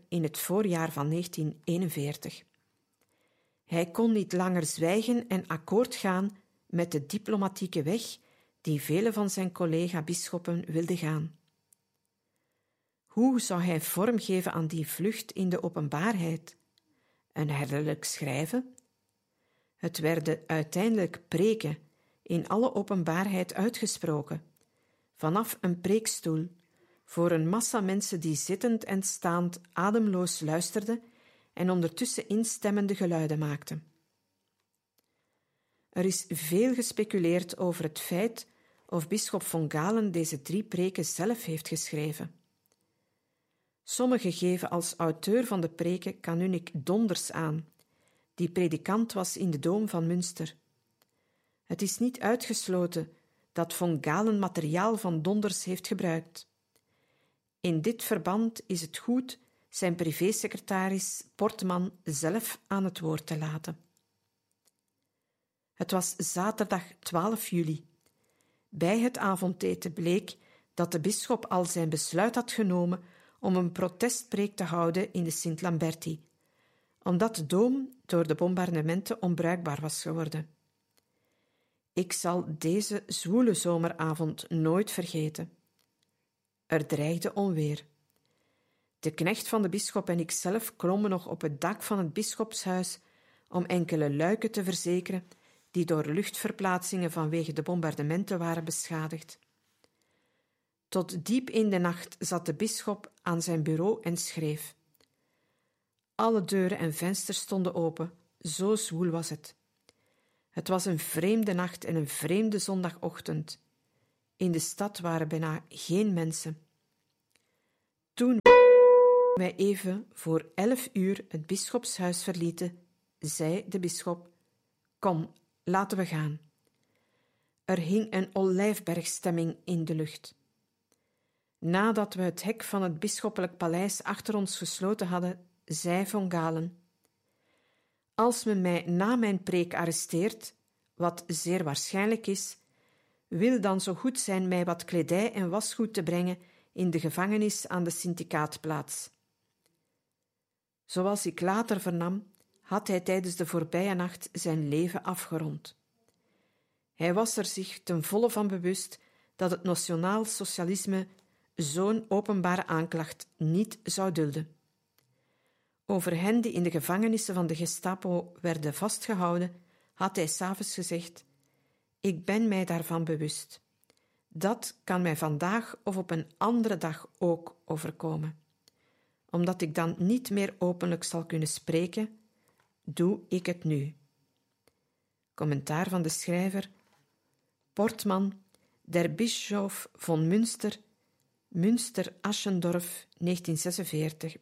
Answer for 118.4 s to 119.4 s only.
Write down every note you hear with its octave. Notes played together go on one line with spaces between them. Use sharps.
B4